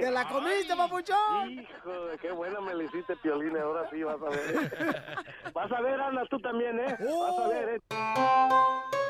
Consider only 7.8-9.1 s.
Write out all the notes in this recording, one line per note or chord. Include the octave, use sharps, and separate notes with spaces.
A3
C4
C5
C#5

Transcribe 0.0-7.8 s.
¿Te la comiste, papuchón? Hijo, de qué buena me le hiciste, Piolín, ahora sí vas a ver. Vas a ver, Ana, tú también, ¿eh? Vas a ver, ¿eh?